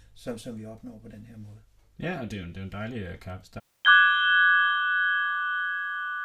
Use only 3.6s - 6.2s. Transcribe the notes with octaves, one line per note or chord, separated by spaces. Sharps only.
D6 F#6 G#6 G7